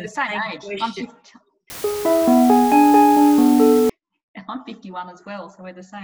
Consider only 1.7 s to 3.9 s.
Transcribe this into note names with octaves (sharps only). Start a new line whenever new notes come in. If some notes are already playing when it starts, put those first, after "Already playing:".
G#4
E4 E5
B3
G#4 G#5
D4 G#5
G#4 G#5
D4
B3
A4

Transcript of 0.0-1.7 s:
the same, age. I'm, 50,